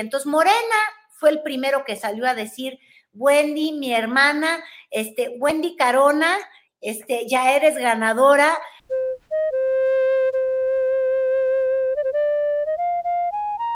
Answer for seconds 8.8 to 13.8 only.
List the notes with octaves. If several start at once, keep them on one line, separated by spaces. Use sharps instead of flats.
C5
D#5
C5
C5
D5
C5
D5
D#5
F5
F5
G#5
A#5